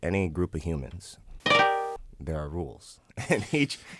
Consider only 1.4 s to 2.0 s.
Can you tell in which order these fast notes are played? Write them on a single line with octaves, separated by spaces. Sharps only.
D#5 D5 A#4 G4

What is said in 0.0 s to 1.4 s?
Any group of humans,